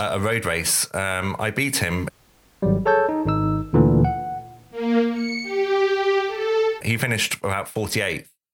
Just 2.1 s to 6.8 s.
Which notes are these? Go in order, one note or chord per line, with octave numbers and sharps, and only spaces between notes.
G#1 F#3 G3
G#4 A4 C#5 A5 E6 G6
D#4
G#1 D#4 E6
D2 A#2 D3 E3
F#5
A#3
C#7
G4
A4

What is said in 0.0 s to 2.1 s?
at a road race. Um, I beat him.